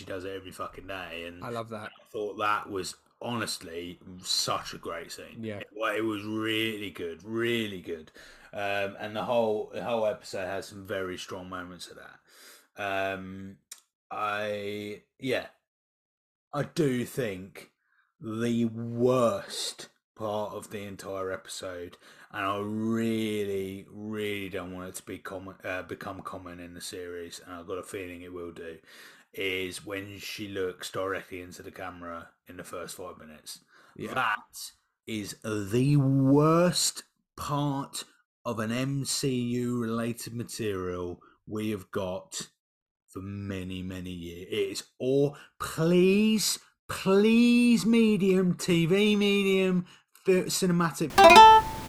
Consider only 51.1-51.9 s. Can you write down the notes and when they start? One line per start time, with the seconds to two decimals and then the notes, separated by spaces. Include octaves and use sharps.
51.18 G4
51.24 E4
51.30 F4
51.36 A4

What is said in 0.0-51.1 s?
does it every fucking day. And I love that. I thought that was honestly such a great scene. Yeah. it, it was really good, really good, um, and the whole the whole episode has some very strong moments of that. Um, I yeah, I do think the worst part of the entire episode, and I really, really don't want it to be common, uh, become common in the series, and I've got a feeling it will do, is when she looks directly into the camera in the first five minutes. Yeah. That is the worst part of an MCU related material we have got for many, many years. It's all, please, please, medium, TV medium, cinematic